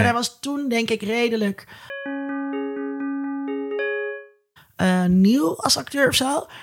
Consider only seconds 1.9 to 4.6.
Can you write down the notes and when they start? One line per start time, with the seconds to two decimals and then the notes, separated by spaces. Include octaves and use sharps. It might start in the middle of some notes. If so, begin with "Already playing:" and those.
Already playing: C#5
2.06 C#4
2.29 C#4
2.53 G#4
2.77 C#4
3.00 C#4
3.24 C#4
3.48 G#4
3.71 G#4
3.79 C#5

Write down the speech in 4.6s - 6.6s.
eh, nieuw als acteur of zo.